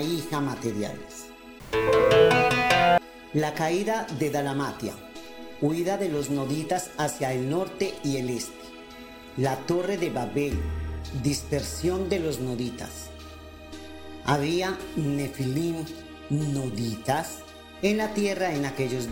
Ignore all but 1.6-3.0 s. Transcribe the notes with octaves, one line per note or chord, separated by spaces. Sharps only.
A2
C5
A2
B4
E3 A4
B3
B3
F3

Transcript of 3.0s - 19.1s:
La caída de Dalamatia, huida de los noditas hacia el norte y el este. La torre de Babel, dispersión de los noditas. Había nefilim noditas en la tierra en aquellos